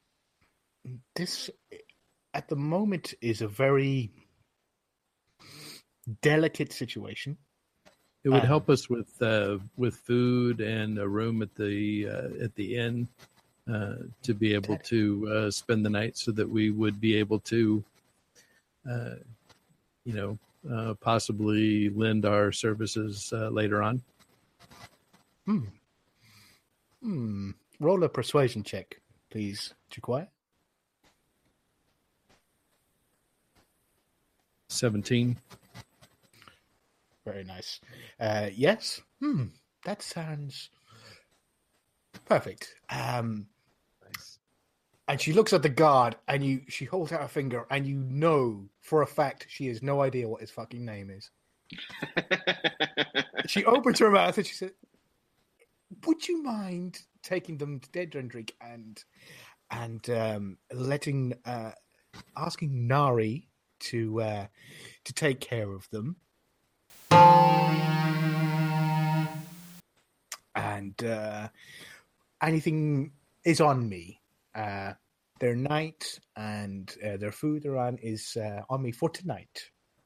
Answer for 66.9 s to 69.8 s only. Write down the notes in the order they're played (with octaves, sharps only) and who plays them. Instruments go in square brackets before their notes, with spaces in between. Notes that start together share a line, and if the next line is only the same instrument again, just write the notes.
[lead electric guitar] D#3 [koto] F3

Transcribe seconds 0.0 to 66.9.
This, at the moment, is a very delicate situation. It would Uh, help us with uh, with food and a room at the uh, at the inn uh, to be able to uh, spend the night, so that we would be able to, uh, you know, uh, possibly lend our services uh, later on. Hmm. Hmm. Roll a persuasion check, please, Jaquay. Seventeen. Very nice. Uh, yes. Hmm. That sounds perfect. Um. And she looks at the guard, and you. She holds out her finger, and you know for a fact she has no idea what his fucking name is. she opens her mouth and she said, "Would you mind taking them to Dead Drink and and um, letting uh, asking Nari to uh, to take care of them,